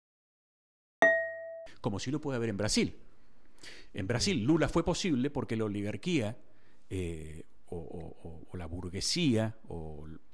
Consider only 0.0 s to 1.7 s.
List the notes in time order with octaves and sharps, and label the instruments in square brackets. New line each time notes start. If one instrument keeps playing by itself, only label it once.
[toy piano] E5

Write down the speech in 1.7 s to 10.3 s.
como sí lo puede haber en Brasil. En Brasil, Lula fue posible porque la oligarquía eh, o, o- o- o la burguesía o